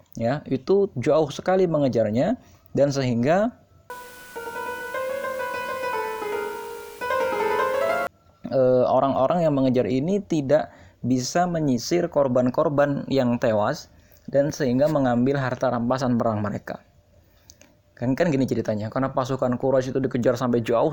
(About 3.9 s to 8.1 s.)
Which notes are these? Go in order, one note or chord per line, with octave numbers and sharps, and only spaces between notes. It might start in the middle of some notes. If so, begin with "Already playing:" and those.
Already playing: B4
A#4
A#4
B4
B4
B4
C5
C#5
C5
B4
B4
C5
B4
A4
G#4
A#4
B4
C5
A#4
G#4
A4
B4
C5
C#5
E5
F5